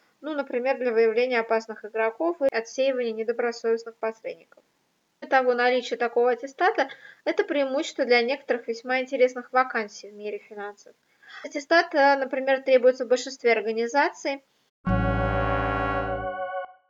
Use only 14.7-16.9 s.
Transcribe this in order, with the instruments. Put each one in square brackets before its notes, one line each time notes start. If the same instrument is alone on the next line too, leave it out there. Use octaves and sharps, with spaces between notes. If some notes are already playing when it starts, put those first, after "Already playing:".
[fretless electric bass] A1 F#3 [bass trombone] G2 [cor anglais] C#4 [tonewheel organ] C#5 F#5